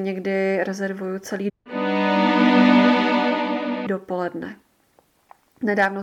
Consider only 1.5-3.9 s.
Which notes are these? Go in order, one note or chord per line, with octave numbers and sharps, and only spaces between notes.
G3 B3 D4 D#4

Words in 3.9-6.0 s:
dopoledne. Nedávno